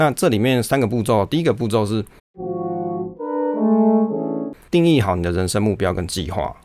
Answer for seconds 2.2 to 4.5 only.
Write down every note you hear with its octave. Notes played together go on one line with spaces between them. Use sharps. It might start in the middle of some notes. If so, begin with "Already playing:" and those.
G#1 F3 F#4
D4 A#4 B4
G#3 A3
D3 E3 A3 C#4 G#4 A4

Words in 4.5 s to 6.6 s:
定义好你的人生目标跟计划。